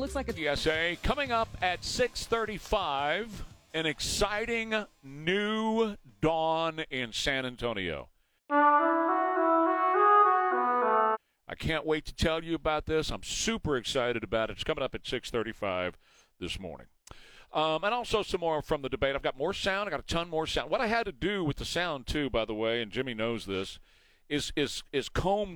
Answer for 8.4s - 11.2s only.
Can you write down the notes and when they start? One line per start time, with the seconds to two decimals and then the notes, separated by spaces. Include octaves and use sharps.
8.51 D4
8.79 E4
9.09 F#4
9.37 E4
9.66 F#4
9.95 G#4
10.24 F#4
10.53 B3
10.82 A3